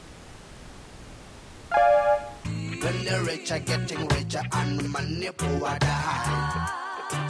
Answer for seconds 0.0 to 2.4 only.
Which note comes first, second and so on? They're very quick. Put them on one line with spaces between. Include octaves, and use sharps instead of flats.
F5 G#5 D5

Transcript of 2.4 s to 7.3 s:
when the rich are getting richer and money poor die?